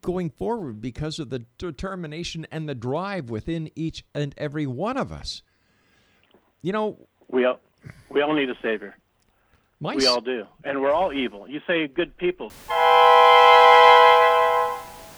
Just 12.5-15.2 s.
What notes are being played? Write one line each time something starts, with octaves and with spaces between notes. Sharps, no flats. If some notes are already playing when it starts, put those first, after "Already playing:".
B4 E5 G5 G#5 C6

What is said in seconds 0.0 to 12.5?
going forward because of the determination and the drive within each and every one of us. You know, we all we all need a savior. My we all do, and we're all evil. You say good people.